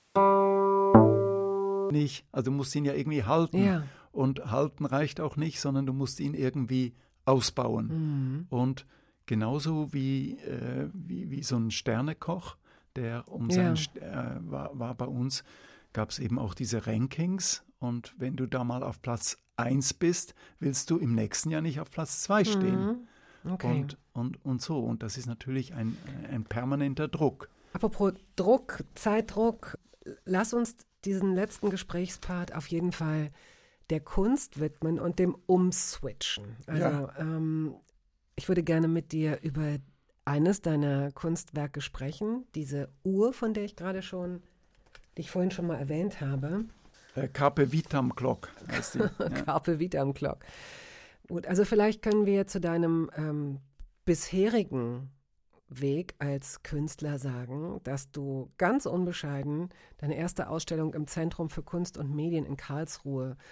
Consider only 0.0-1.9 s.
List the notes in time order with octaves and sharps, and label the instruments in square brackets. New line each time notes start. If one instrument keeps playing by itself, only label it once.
[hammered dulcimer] G3
[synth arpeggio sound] A2